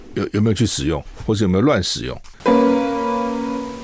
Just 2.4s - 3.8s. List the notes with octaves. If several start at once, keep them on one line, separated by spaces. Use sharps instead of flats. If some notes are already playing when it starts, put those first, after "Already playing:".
A#3 C#4 B4